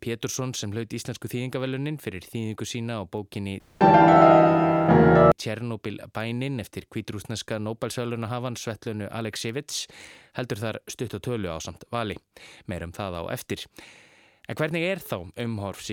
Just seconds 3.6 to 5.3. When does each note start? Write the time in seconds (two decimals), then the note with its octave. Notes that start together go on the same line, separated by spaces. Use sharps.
3.81 G2 E3 G3 G5 A5
3.94 F5 G5
4.08 E5 F#5
4.21 D#5 F5
4.88 E2 C#3 F#3 A#3
5.15 D5 E5